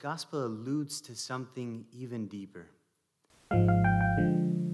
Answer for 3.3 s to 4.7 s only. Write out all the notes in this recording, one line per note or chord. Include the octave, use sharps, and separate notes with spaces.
G#1 G#2 F3 G#3 F5
F5
G5
G5
D3 F3 G#3